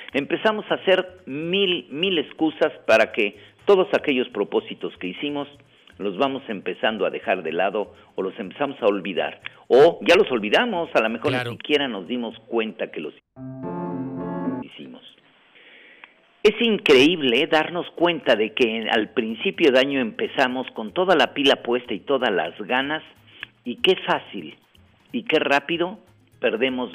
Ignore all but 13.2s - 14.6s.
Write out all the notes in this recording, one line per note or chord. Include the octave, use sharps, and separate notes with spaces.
C3
F3 A3 C#4
C3
F3 A3 C#4
B2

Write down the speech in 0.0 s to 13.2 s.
empezamos a hacer mil, mil excusas para que todos aquellos propósitos que hicimos los vamos empezando a dejar de lado o los empezamos a olvidar. O ya los olvidamos, a lo mejor ni siquiera nos dimos cuenta que los